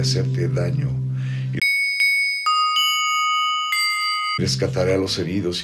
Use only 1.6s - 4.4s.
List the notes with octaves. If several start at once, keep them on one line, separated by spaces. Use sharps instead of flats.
C#7
C#7
D#6
F#7
C7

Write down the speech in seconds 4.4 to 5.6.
rescataré a los heridos